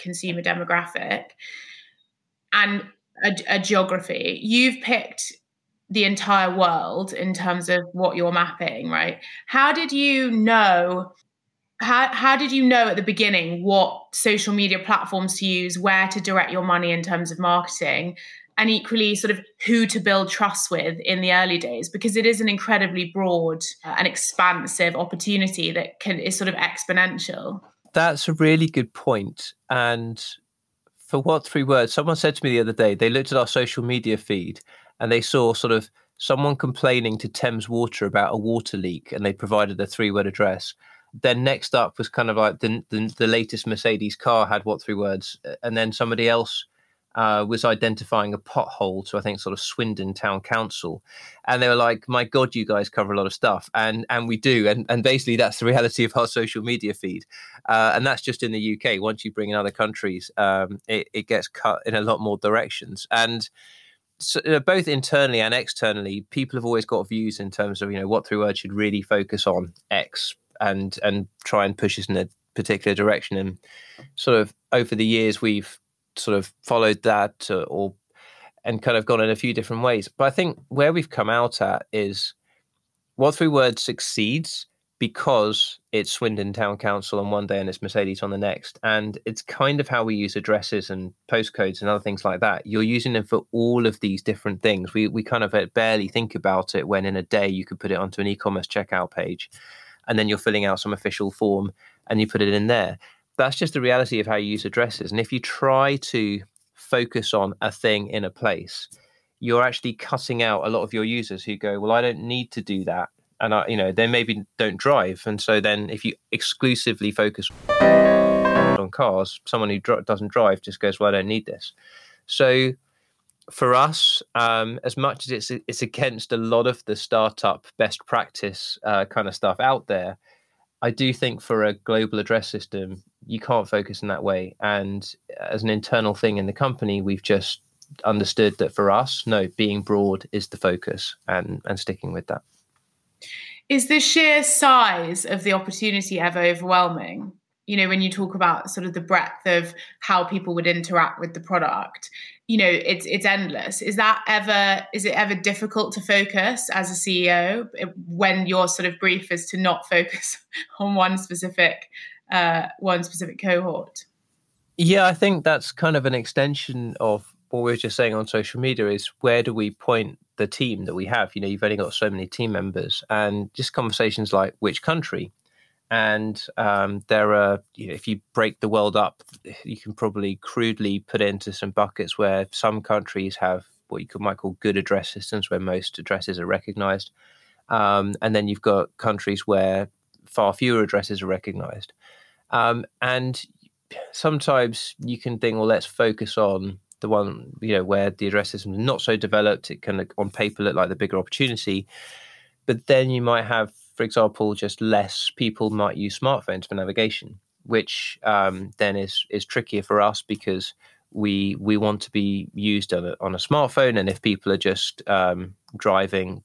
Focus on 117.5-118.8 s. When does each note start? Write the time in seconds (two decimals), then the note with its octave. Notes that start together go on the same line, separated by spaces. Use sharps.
117.69 D5
117.80 E3 G3 C4 D#5
118.05 C#5
118.45 C5
118.55 C3 E3 G3 C#5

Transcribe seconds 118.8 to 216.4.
on cars, someone who dr- doesn't drive just goes, "Well, I don't need this." So for us, um, as much as it's it's against a lot of the startup best practice uh, kind of stuff out there, I do think for a global address system, you can't focus in that way. And as an internal thing in the company, we've just understood that for us, no, being broad is the focus and, and sticking with that. Is the sheer size of the opportunity ever overwhelming? You know, when you talk about sort of the breadth of how people would interact with the product, you know it's it's endless. Is that ever is it ever difficult to focus as a ceo when your sort of brief is to not focus on one specific uh, one specific cohort? Yeah i think that's kind of an extension of what we were just saying on social media is where do we point the team that we have? You know you've only got so many team members and just conversations like which country and um, there are you know, if you break the world up you can probably crudely put into some buckets where some countries have what you could might call good address systems where most addresses are recognized. Um, and then you've got countries where far fewer addresses are recognized. Um, and sometimes you can think well let's focus on the one you know where the address system is not so developed. It can on paper look like the bigger opportunity. But then you might have for example, just less people might use smartphones for navigation, which um, then is is trickier for us because we we want to be used on a, on a smartphone, and if people are just um, driving